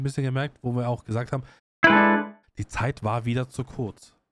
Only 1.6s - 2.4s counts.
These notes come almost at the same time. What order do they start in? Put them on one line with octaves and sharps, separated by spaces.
E4 B4 G#3 A4 D4